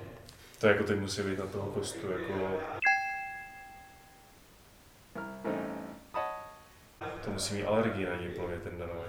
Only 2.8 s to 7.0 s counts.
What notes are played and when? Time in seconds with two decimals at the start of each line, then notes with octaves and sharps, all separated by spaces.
2.82 G5 G#6 C7 E7
5.15 C2 E4 A#5 F6
5.44 A1 G2 A3 C4 C#4 D#4
6.14 C#5 D#5 F#5 A5 B5 D#6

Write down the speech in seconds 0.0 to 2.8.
To jako teď musí být na toho kostu, jako